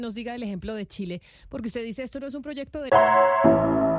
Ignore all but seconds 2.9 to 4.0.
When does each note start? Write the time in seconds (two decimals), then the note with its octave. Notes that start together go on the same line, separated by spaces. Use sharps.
2.92 C#5 E5 F#5 A#5 C6
3.44 A1 E4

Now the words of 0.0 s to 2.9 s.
nos diga el ejemplo de Chile, porque usted dice esto no es un proyecto de